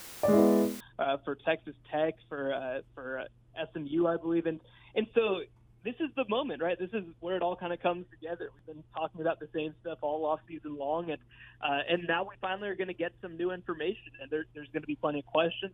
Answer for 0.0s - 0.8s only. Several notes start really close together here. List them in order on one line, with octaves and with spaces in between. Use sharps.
D5 G#3 E4 B3